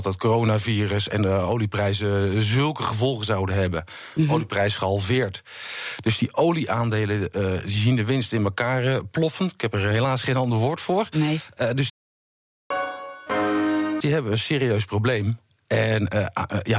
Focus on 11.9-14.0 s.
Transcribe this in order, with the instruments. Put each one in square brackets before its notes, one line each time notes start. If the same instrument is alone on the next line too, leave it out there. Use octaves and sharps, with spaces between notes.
[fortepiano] C#5 F#5
[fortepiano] G#2 C4 C6 [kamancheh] D#4